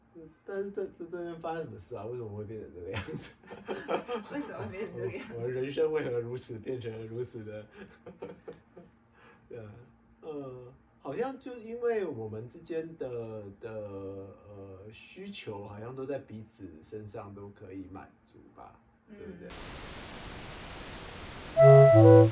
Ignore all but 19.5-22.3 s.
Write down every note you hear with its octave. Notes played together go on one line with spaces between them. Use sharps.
C#3 E5
A2
B4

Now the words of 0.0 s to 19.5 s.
嗯但是这这这边发生什么事啊？为什么会变成这个样子？为什么会变成这个样子？我的人生为何如此变成了如此的？对啊，呃，好像就因为我们之间的的呃需求，好像都在彼此身上都可以满足吧，对不对？